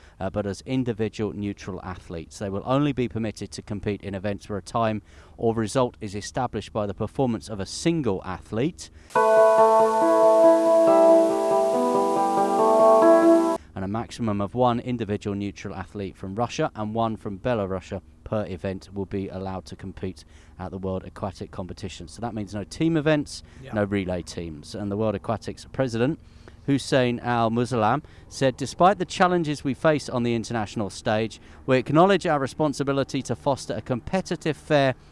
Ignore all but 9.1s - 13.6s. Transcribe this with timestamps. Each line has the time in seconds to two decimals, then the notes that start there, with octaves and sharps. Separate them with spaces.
9.15 A3 B4
9.37 A3
9.58 A3
9.79 A3
10.01 E4
10.23 A3
10.43 E4
10.66 E4
10.87 G3 E5
11.08 E4
11.30 G3
11.51 G3
11.73 B3
11.94 G3
12.16 G3
12.37 G3
12.58 A3
12.79 A3
13.02 E4
13.22 E4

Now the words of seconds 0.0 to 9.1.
uh, but as individual neutral athletes. They will only be permitted to compete in events where a time or result is established by the performance of a single athlete